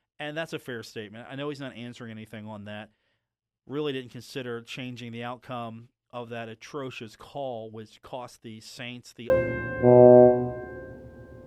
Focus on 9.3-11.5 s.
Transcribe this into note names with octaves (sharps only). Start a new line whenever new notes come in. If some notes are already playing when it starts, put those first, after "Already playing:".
Already playing: C5
B2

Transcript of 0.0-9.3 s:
And that's a fair statement. I know he's not answering anything on that. Really didn't consider changing the outcome of that atrocious call, which cost the Saints the